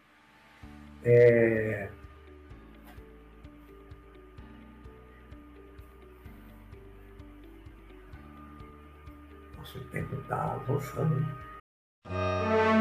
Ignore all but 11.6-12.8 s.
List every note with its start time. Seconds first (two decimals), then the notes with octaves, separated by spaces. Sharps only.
12.07 F#2 D#5
12.38 A3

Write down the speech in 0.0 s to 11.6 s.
É, nosso tempo está avançando.